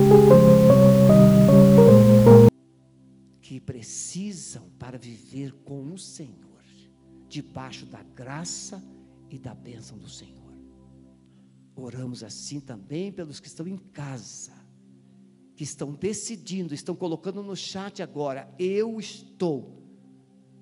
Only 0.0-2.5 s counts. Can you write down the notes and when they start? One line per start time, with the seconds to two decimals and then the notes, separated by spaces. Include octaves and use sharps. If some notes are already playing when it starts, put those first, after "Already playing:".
Already playing: C#3 G#3 G4
0.11 G#4
0.31 C#3 F3 G#3 C5
0.70 C3 G3 C#5
1.09 C3 D#3 G3 D#5
1.48 C#3 G3 C#5
1.78 A#4
1.88 A#2 G#3 C5
2.27 A#2 G#3 A#4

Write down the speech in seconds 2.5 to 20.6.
que precisam para viver com o Senhor, debaixo da graça e da bênção do Senhor. Oramos assim também pelos que estão em casa, que estão decidindo, estão colocando no chat agora, eu estou